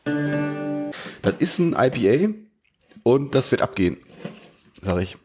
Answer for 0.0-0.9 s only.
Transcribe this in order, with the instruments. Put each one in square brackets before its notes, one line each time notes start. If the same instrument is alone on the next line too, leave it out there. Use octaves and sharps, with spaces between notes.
[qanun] D3 D4
G3
D4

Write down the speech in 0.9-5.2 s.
Das ist ein IPA und das wird abgehen, sag ich.